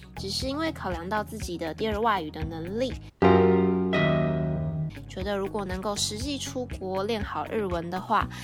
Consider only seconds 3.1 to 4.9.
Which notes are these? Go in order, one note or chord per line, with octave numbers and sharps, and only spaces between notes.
F#2 F4 G4 A#4
D#2 D#5 E5